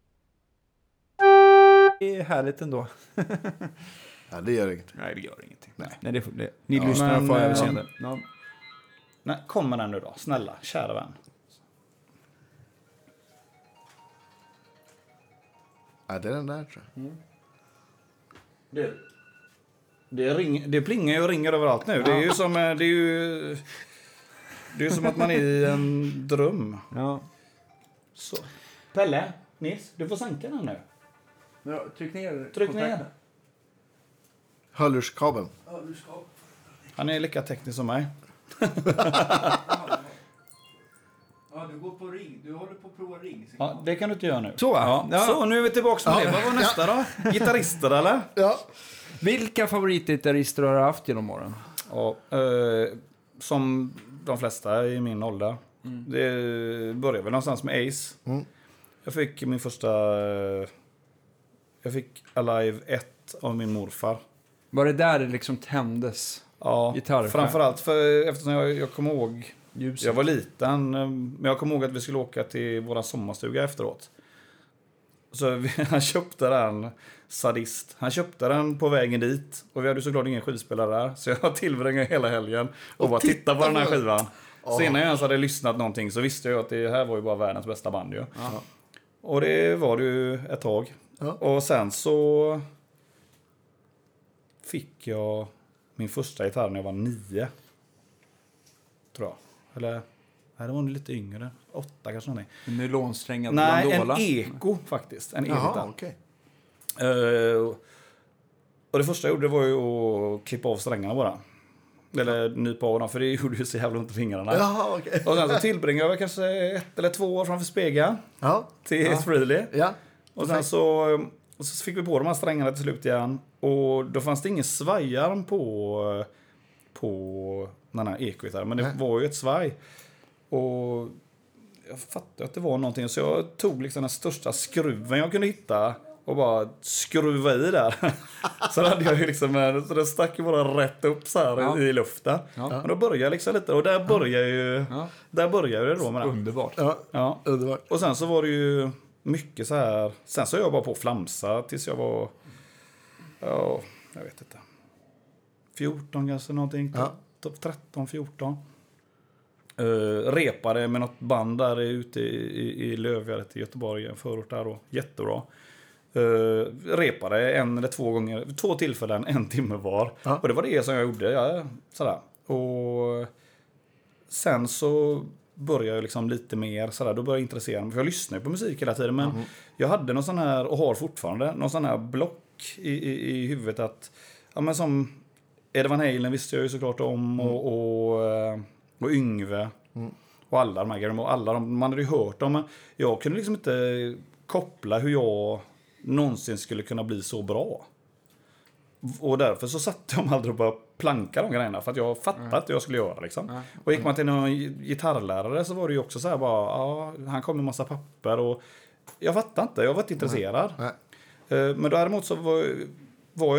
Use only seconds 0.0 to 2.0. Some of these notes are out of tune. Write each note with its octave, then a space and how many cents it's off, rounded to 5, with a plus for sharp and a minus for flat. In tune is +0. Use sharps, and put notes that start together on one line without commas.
G4 +0 G5 +0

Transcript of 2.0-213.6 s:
är härligt ändå. ja, det gör inget. Nej, det gör ingenting. Nej. Nej det får, det, ni Ja, lyssnare men, får eh, överseende. Ja. Nej, kommer den nu då. Snälla, kära vän. Ja, det är den där tror jag. Det, det, ring, det plingar ju och ringer överallt nu. Det är ju som, eh, det är ju, det är som att man är i en dröm. Ja. Så. Pelle, Nils, du får sänka den nu. Ja, tryck ner Tryck ner. Hörlurskabeln. Ja. Han är lika teknisk som mig. Ja, du går på ring. Du håller på att prova ring. Ja, det kan du inte göra nu. Så, ja. ja. Så, nu är vi tillbaka med Ja. det. Vad var nästa då? Gitarrister eller? Ja. Vilka favoritgitarrister har du haft genom åren? Ja, eh, som de flesta i min ålder. Det började väl någonstans med Ace. Mm. Jag fick min första... eh, Jag fick Alive 1 av min morfar. Var det där det liksom tändes? Ja, Gitarrskärm. framförallt för eftersom jag, jag kommer ihåg... Ljuset? Jag var liten, eh, men jag kommer ihåg att vi skulle åka till våra sommarstuga efteråt. Så vi, han köpte den, sadist. Han köpte den på vägen dit. Och vi hade såklart ingen skivspelare där. Så jag tillbringade hela helgen och, bara tittade på den här skivan. Så innan jag ens hade lyssnat någonting så visste jag att det här var ju bara världens bästa band ju. Och det var det ju ett tag. Ja. Och sen så fick jag min första gitarr när jag var nio. Tror jag. Eller, nej det var nog lite yngre. Åtta kanske någonting. En nylonsträngad Nej, en eko faktiskt. En Jaha, okej. Eh, och det första jag gjorde var ju att klippa av strängarna bara. Eller nypa av dem, för det gjorde ju så jävla ont i fingrarna. Jaha, okej. Och sen så tillbringade jag kanske ett eller två år framför spegeln. Ja. Till Ja. Freely. Ja. Och sen så, och så fick vi på de här strängarna till slut igen. Och då fanns det ingen svajarm på, på den här ekogitarren. Men det Nej. var ju ett svaj. Och jag fattade att det var någonting. Så jag tog liksom den största skruven jag kunde hitta. Och bara skruva i där. så hade jag ju liksom så den stack ju bara rätt upp så här Ja. i luften. Ja. Men då började jag liksom lite. Och där började ju, Ja. där började det då med det. Underbart. Ja. Ja. Underbart. Och sen så var det ju mycket så här. Sen så jag bara på flamsa tills jag var... Ja, jag vet inte. 14 kanske någonting. Ja. Typ 13, 14. Uh, repade med något band där ute i, i, i Lövgärdet i Göteborg. En förort där då. Jättebra. Uh, repade en eller två gånger. Två tillfällen, en timme var. Ja. Och det var det som jag gjorde. Ja, sådär. Och sen så började jag liksom lite mer sådär. Då började jag intressera mig. För jag lyssnar ju på musik hela tiden. Men jag hade någon sån här, och har fortfarande, någon sån här block i, i, i huvudet att... Ja men som Eddie Van Halen visste jag ju såklart om. Och, och, eh, och Yngve. Och alla de här grejerna. Och alla de, man hade ju hört dem. Men jag kunde liksom inte koppla hur jag någonsin skulle kunna bli så bra. Och därför så satte jag mig aldrig och började planka de grejerna. För att jag fattade inte hur jag skulle göra liksom. Och gick man till någon gitarrlärare så var det ju också så här bara. Ja, han kom med massa papper och jag fattade inte. Jag var inte intresserad. Eh, Men däremot så var, var